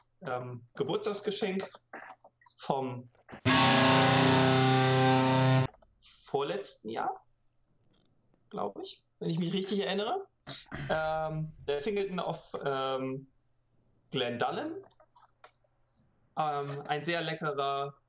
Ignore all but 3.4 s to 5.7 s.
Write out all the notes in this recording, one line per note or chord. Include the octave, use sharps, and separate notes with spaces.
C3 C#5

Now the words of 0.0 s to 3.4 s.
ähm, Geburtstagsgeschenk vom